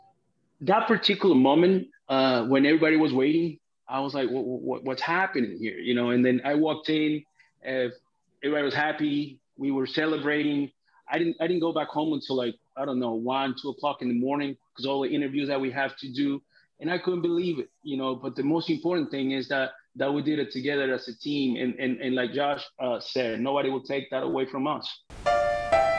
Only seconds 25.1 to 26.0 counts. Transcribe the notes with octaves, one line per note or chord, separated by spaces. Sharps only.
D5 F5
E5 G5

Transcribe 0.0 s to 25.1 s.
that particular moment, uh, when everybody was waiting, I was like, what, what, what's happening here? You know, and then I walked in. Uh, everybody was happy. We were celebrating. I didn't I didn't go back home until like I don't know one two o'clock in the morning because all the interviews that we have to do, and I couldn't believe it, you know. But the most important thing is that that we did it together as a team. And and, and like Josh uh, said, nobody will take that away from us.